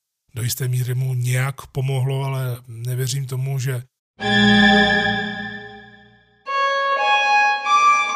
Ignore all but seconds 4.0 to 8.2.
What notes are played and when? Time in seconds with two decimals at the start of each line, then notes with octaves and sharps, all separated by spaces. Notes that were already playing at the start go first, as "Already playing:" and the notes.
4.20 A#1 G#3 G5 G#6 A6
6.48 C#5
6.99 G#5
7.66 D6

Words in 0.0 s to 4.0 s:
do jisté míry mu nějak pomohlo, ale nevěřím tomu, že